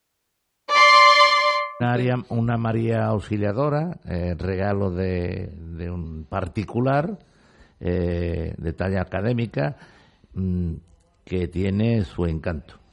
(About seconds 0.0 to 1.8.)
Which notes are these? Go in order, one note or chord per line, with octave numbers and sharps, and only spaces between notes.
D5 C6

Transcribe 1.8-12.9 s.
Una, área, una María Auxiliadora, eh, regalo de, de un particular, eh, de talla académica, mm, que tiene su encanto.